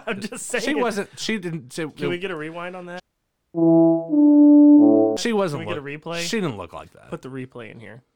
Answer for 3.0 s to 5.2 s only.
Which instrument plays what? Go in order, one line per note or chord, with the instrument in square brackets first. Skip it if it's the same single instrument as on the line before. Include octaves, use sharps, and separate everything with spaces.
[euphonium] E3
D4
A2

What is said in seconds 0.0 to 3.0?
I'm just saying. she wasn't. She didn't. She, Can we get a rewind on that?